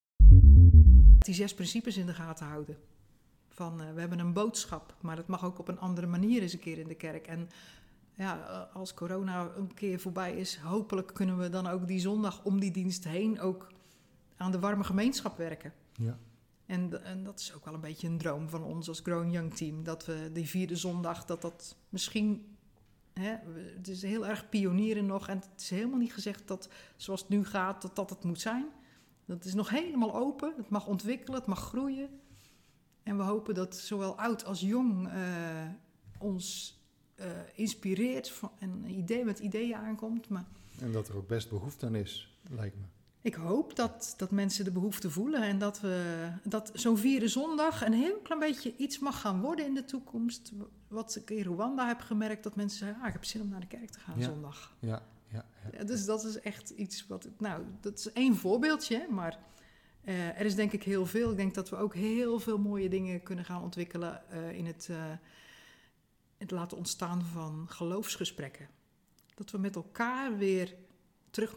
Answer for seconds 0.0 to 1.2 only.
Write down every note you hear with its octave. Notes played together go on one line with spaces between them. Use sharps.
G1
F#2
C#2
F2
D#2
B1
G1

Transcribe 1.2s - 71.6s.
die zes principes in de gaten houden. Van eh, we hebben een boodschap, maar dat mag ook op een andere manier eens een keer in de kerk. En ja, als corona een keer voorbij is, hopelijk kunnen we dan ook die zondag om die dienst heen ook aan de warme gemeenschap werken. Ja. En, en dat is ook wel een beetje een droom van ons als Growing Young team. Dat we die vierde zondag, dat dat misschien... Hè, het is heel erg pionieren nog. En het is helemaal niet gezegd dat zoals het nu gaat, dat dat het moet zijn. Dat is nog helemaal open. Het mag ontwikkelen, het mag groeien. En we hopen dat zowel oud als jong eh, ons eh, inspireert van, en een idee met ideeën aankomt. Maar En dat er ook best behoefte aan is, lijkt me. ik hoop dat, dat mensen de behoefte voelen en dat, we, dat zo'n vierde zondag een heel klein beetje iets mag gaan worden in de toekomst. Wat ik in Rwanda heb gemerkt, dat mensen zeggen, ah, ik heb zin om naar de kerk te gaan Ja. zondag. Ja, ja, ja. Ja, dus dat is echt iets wat, ik- nou, dat is één voorbeeldje, maar eh, er is denk ik heel veel. Ik denk dat we ook heel veel mooie dingen kunnen gaan ontwikkelen eh, in het, het laten ontstaan van geloofsgesprekken. Dat we met elkaar weer terug